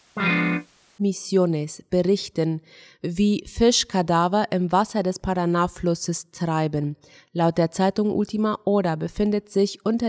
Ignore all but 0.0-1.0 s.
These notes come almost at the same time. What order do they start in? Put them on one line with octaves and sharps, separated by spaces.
G#3 G3 F3 B3 D4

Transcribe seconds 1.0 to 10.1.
Misiones berichten, wie Fischkadaver im Wasser des Paraná-Flusses treiben. Laut der Zeitung Ultima Hora befindet sich unter